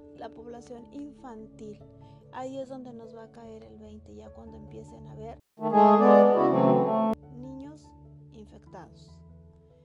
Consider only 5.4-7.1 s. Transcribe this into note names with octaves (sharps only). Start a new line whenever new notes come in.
D#3 A3
G#3 A3 G#4
G#3 B3 D5
C#3 E4 F#4
C#3 E3 F#3 A3 C4
A3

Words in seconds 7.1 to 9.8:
niños infectados.